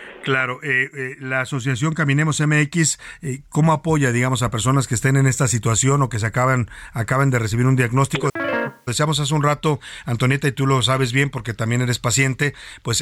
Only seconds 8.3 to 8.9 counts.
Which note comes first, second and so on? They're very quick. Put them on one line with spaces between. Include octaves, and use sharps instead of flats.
E4 C#4 D5 C5 A#3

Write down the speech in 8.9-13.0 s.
Decíamos hace un rato, Antonieta, y tú lo sabes bien porque también eres paciente, pues